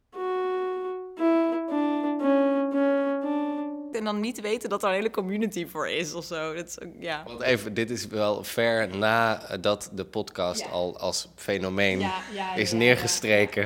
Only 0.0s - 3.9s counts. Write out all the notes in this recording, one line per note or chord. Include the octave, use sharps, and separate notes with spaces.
F#4
E4
D4
C#4
C#4
D4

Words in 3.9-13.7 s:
En dan niet weten dat er een hele community voor is of zo. Dat is ja. Want even, dit is wel ver nadat de podcast al als fenomeen Ja, ja, is ja, neergestreken.